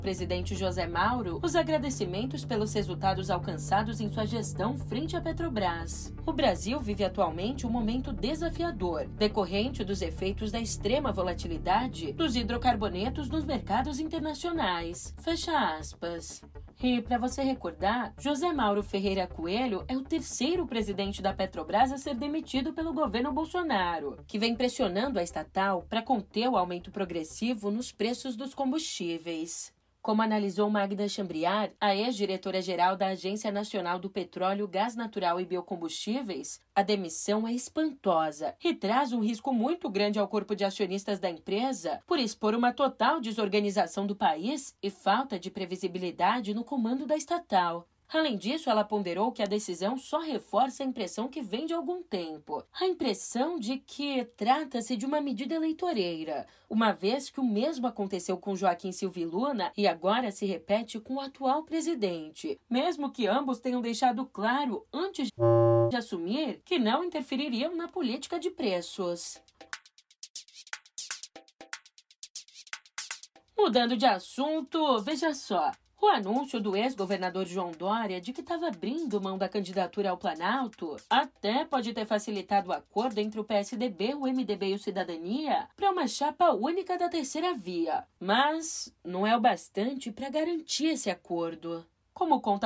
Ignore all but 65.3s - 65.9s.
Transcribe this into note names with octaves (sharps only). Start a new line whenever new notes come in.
A#2